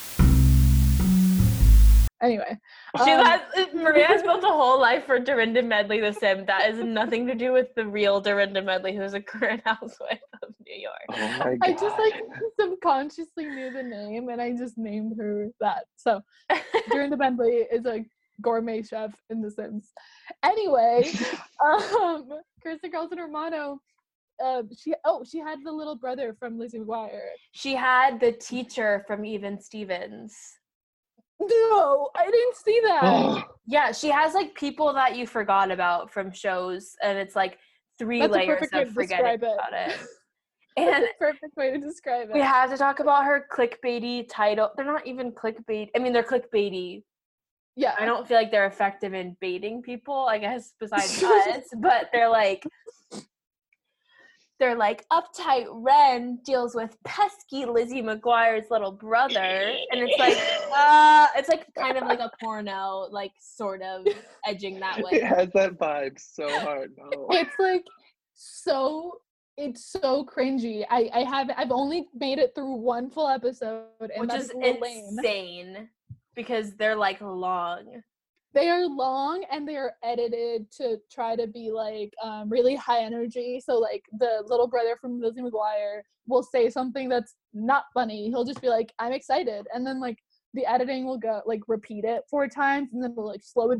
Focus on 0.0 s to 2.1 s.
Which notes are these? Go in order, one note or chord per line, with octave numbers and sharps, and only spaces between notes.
C2 G#3
F#3
F2 A2
G#1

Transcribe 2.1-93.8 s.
Anyway, She um, has Maria has built a whole life for Dorinda Medley the Sim. That has nothing to do with the real Dorinda Medley, who's a current housewife of New York. Oh my god. I just like subconsciously knew the name and I just named her that. So Dorinda Medley is a gourmet chef in The Sims. Anyway, um, Christy Carlson Romano, uh, she oh she had the little brother from Lizzie McGuire. She had the teacher from Even Stevens. No, I didn't see that. Oh, Yeah, she has like people that you forgot about from shows, and it's like three That's a layers perfect way of to forgetting describe it. about it. That's And a perfect way to describe it. we have to talk about her clickbaity title. They're not even clickbait. I mean, they're clickbaity. yeah, I don't feel like they're effective in baiting people, I guess, besides us, but they're like they're like uptight Ren deals with pesky Lizzie McGuire's little brother. And it's like uh it's like kind of like a porno, like sort of edging that way. it has that vibe so hard. No. it's like so it's so cringy. I I have I've only made it through one full episode, and Which that's is insane because they're like long. They are long and they are edited to try to be like um, really high energy. So like the little brother from Lizzie McGuire will say something that's not funny. He'll just be like, "I'm excited," and then like the editing will go like repeat it four times, and then they'll like slow it